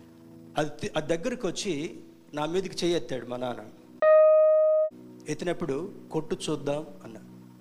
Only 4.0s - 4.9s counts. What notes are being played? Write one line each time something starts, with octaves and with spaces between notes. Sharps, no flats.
D#5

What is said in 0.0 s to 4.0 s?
అది అది దగ్గరికి వచ్చి నా మీదకి చేయెత్తాడు మా నాన్న.